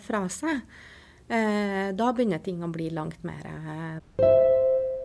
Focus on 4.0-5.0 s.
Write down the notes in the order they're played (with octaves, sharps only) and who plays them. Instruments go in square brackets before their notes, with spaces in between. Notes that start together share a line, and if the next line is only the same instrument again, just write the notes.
[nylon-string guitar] C5 E5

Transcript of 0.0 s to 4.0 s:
fra seg, da begynner ting å bli langt mer eh,